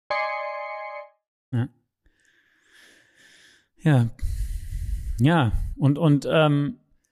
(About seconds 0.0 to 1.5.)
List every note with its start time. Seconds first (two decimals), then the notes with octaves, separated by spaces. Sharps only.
0.10 D5 D#5 G#5 C6 C7 C#7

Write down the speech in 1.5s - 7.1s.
Ja, ja. ja. Und, und ähm,